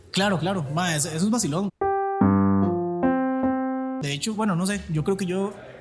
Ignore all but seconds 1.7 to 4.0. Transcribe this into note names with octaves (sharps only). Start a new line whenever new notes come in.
G4
G2
F3
C4
C4